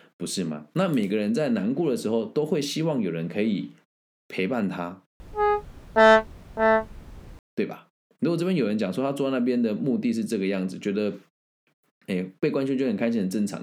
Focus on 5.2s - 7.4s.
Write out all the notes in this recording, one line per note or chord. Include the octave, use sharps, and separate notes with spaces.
G#4
A3
A3